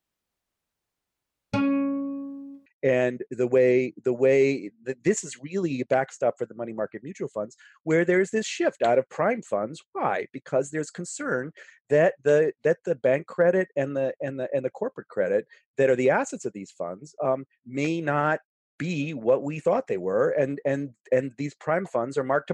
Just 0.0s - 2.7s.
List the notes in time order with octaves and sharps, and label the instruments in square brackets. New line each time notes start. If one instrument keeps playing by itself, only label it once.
[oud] C#4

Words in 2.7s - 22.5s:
And the way the way that this is really a backstop for the money market mutual funds where there's this shift out of prime funds. Why? Because there's concern that the that the bank credit and the and the and the corporate credit that are the assets of these funds um, may not be what we thought they were and and and these prime funds are mark to